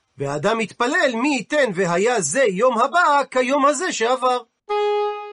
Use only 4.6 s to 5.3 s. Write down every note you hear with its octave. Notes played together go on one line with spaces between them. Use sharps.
G#4